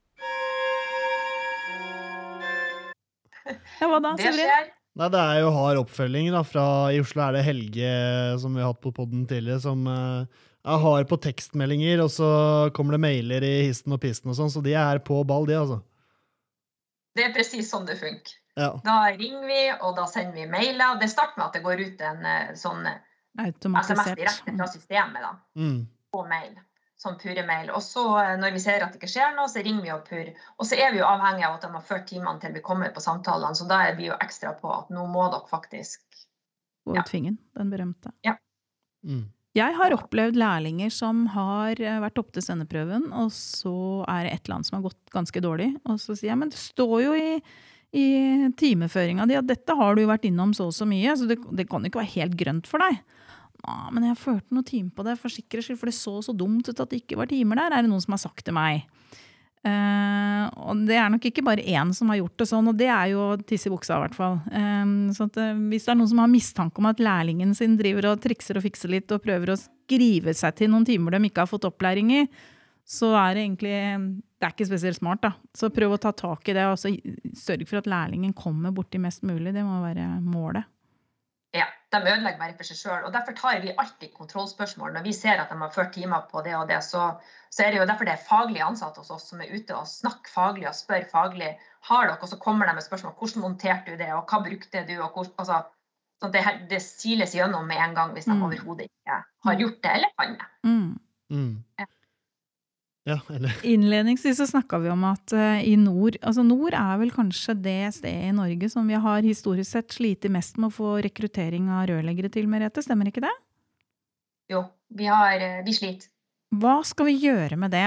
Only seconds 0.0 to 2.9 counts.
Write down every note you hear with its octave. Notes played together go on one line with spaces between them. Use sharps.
C5 A#5 G#6 D7
F#3 F4
C5 A6